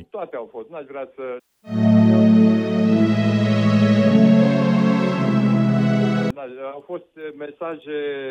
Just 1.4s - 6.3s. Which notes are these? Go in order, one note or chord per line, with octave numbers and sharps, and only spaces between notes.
A2 F#3 A3 D#5
A2 E3 G#3 E5
D#5
C#5
D#5
C#3 F#3 A3 C#5
C5
C#5
E5
C3 E3 G#3 E5
E5
F#5
E5